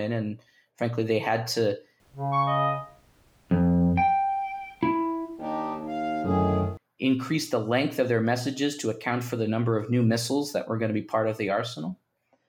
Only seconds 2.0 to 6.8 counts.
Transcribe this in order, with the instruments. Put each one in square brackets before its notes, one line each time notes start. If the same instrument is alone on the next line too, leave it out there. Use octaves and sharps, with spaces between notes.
[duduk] C#3
[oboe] C#6
D#5
[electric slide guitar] F2
G5
E4
[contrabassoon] D#2 [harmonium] D4 D#4 G4
[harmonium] F5
[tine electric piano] F#2 D3 [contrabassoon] A2 [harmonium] D#3 G#4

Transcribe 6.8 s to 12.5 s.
increase the length of their messages to account for the number of new missiles that were going to be part of the arsenal.